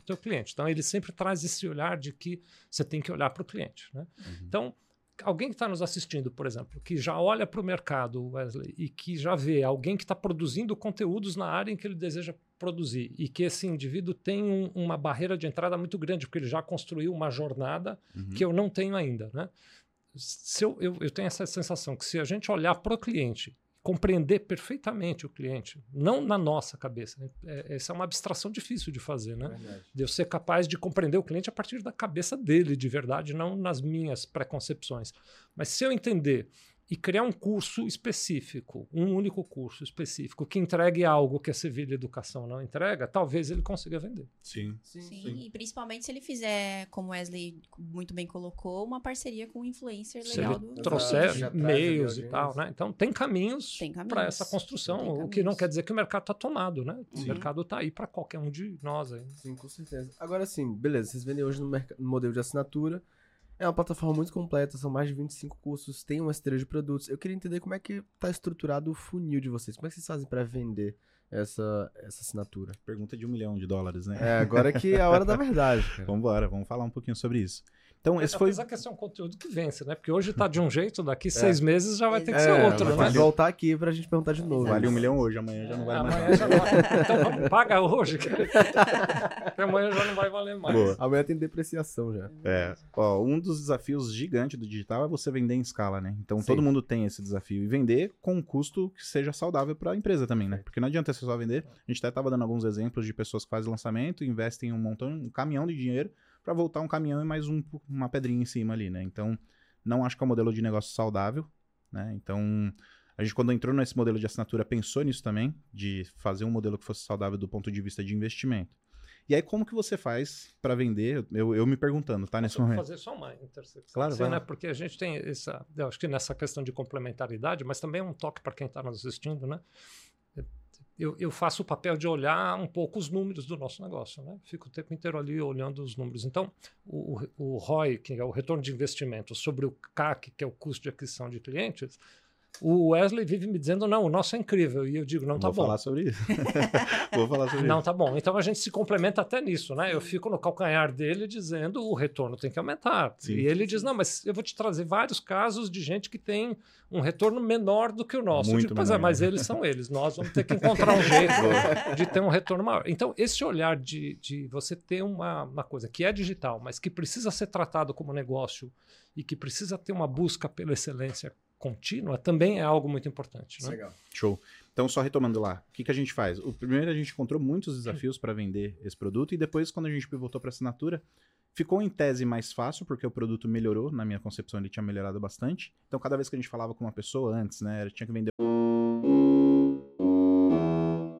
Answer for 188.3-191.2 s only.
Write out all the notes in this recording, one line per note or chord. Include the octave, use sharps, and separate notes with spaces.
A#2
C#2
F#2
E2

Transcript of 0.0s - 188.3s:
teu cliente. Então, ele sempre traz esse olhar de que você tem que olhar para o cliente. Né? Então, alguém que está nos assistindo, por exemplo, que já olha para o mercado, Wesley, e que já vê alguém que está produzindo conteúdos na área em que ele deseja produzir, e que esse indivíduo tem um- uma barreira de entrada muito grande, porque ele já construiu uma jornada Uhum. que eu não tenho ainda. Né? Se eu, eu, eu tenho essa sensação que se a gente olhar para o cliente, compreender perfeitamente o cliente, não na nossa cabeça, né? é, essa é uma abstração difícil de fazer, né? Verdade. de eu ser capaz de compreender o cliente a partir da cabeça dele, de verdade, não nas minhas preconcepções. Mas se eu entender e criar um curso específico, um único curso específico, que entregue algo que a Sevilha Educação não entrega, talvez ele consiga vender. Sim. Sim, Sim, e principalmente se ele fizer, como o Wesley muito bem colocou, uma parceria com um influencer Se legal ele do. Trouxer meios e tal, né? Então tem caminhos Tem caminhos. para essa construção, o que não quer dizer que o mercado está tomado, né? O Sim. mercado está aí para qualquer um de nós aí. Sim, com certeza. Agora sim, beleza, vocês vendem hoje no, no modelo de assinatura. É uma plataforma muito completa, são mais de 25 cursos, tem uma esteira de produtos. Eu queria entender como é que tá estruturado o funil de vocês. Como é que vocês fazem para vender essa, essa assinatura? Pergunta de um milhão de dólares, né? É, agora que é a hora da verdade. Vamos embora, vamos falar um pouquinho sobre isso. Então, É, esse foi. Apesar que esse é um conteúdo que vence, né? Porque hoje tá de um jeito, daqui seis meses já vai ter que ser É, outro, vai né? que voltar aqui pra gente perguntar de novo. Vale um milhão hoje, amanhã já não vale mais. Amanhã já não vai. Então vamos, paga hoje, cara. Porque amanhã já não vai valer mais. Boa. Amanhã tem depreciação já. É, ó, um dos desafios gigantes do digital é você vender em escala, né? Então Sim. todo mundo tem esse desafio e vender com um custo que seja saudável para a empresa também, né? Porque não adianta você só vender. A gente até estava dando alguns exemplos de pessoas que fazem lançamento, investem um montão, um caminhão de dinheiro para voltar um caminhão e mais um, uma pedrinha em cima ali, né? Então não acho que é um modelo de negócio saudável, né? Então a gente quando entrou nesse modelo de assinatura pensou nisso também, de fazer um modelo que fosse saudável do ponto de vista de investimento. E aí, como que você faz para vender? Eu, eu me perguntando, tá? Nesse Eu vou momento. fazer só uma intersecção. Claro, Sim, vai né? Porque a gente tem essa. Eu acho que nessa questão de complementaridade, mas também um toque para quem está nos assistindo, né? Eu, eu faço o papel de olhar um pouco os números do nosso negócio, né? Fico o tempo inteiro ali olhando os números. Então, o, o, ROI, que é o retorno de investimento, sobre o CAC, que é o custo de aquisição de clientes, o Wesley vive me dizendo, não, o nosso é incrível. E eu digo, não, tá Vou bom. falar sobre isso. Vou falar sobre Não, isso. tá bom. Então a gente se complementa até nisso, né? Eu fico no calcanhar dele dizendo o retorno tem que aumentar. Sim. E ele diz: não, mas eu vou te trazer vários casos de gente que tem um retorno menor do que o nosso. Muito eu digo, pois é, menor, mas né? eles são eles. Nós vamos ter que encontrar um jeito de ter um retorno maior. Então, esse olhar de, de você ter uma, uma coisa que é digital, mas que precisa ser tratado como negócio e que precisa ter uma busca pela excelência contínua, também é algo muito importante. Né? Legal. Show. Então, só retomando lá, o que, que a gente faz? O primeiro, a gente encontrou muitos desafios para vender esse produto, e depois, quando a gente pivotou para assinatura, ficou em tese mais fácil, porque o produto melhorou, na minha concepção, ele tinha melhorado bastante. Então, cada vez que a gente falava com uma pessoa antes, né, tinha que vender